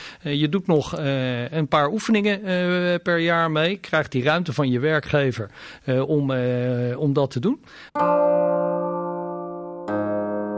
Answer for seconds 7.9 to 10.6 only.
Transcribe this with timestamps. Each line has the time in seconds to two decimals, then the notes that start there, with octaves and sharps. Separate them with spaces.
7.95 F3 D4
9.88 G#2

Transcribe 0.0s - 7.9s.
Je doet nog een paar oefeningen per jaar mee, krijgt die ruimte van je werkgever om, om dat te doen,